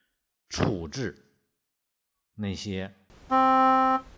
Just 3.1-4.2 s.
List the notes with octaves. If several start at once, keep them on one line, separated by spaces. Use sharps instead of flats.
C4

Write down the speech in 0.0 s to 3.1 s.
处置那些